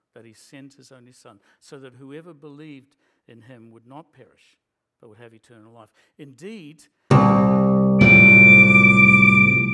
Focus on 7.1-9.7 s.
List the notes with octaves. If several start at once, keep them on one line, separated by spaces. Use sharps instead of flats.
C2
A2 F3 F#3 D6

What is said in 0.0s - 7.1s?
that he sent his only son, so that whoever believed in him would not perish, but would have eternal life. Indeed,